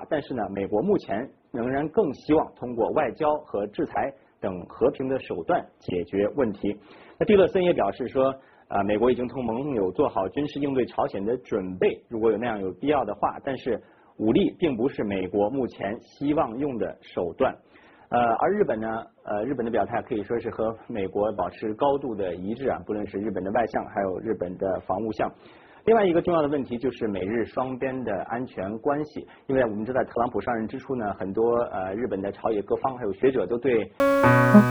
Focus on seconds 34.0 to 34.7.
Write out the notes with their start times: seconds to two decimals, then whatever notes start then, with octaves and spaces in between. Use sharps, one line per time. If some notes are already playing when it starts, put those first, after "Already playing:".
Already playing: C#4
34.23 B2
34.54 G#3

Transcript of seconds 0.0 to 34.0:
但是呢，美国目前仍然更希望通过外交和制裁等和平的手段解决问题。那蒂勒森也表示说，啊，美国已经同盟友做好军事应对朝鲜的准备，如果有那样有必要的话。但是武力并不是美国目前希望用的手段。呃，而日本呢，呃，日本的表态可以说是和美国保持高度的一致啊，不论是日本的外相，还有日本的防务相。另外一个重要的问题就是美日双边的安全关系，因为我们知道特朗普上任之初呢，很多呃日本的朝野各方还有学者都对